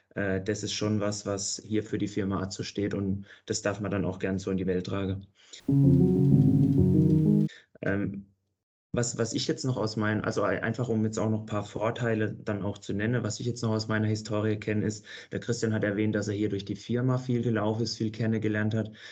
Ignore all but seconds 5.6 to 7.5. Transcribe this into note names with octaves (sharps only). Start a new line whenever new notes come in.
C#3
F2
F#3
C#3
G#1
C#3
C#3
F#2
D#3
D#3
G#3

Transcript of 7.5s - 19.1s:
Ähm, was, was ich jetzt noch aus meinen, also einfach um jetzt auch noch ein paar Vorteile dann auch zu nennen, was ich jetzt noch aus meiner Historie kenne, ist, der Christian hat erwähnt, dass er hier durch die Firma viel gelaufen ist, viel kennengelernt hat.